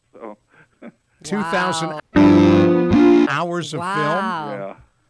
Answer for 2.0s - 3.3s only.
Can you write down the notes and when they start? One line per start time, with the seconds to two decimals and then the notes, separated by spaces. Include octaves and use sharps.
2.16 G2 F3 G3 D4 E4
2.53 B3
2.91 G2 A#3 D4 F4